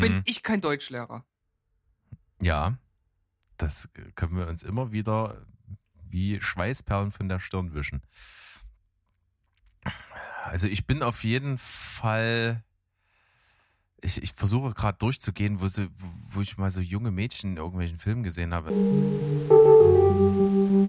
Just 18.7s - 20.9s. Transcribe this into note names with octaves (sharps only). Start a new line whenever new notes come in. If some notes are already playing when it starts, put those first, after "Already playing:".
Already playing: G3 G#4 A#4
D3
D3
D3 G4 A4
G4 A4
F#2 F#4 G#4
G4
G3
G3
G3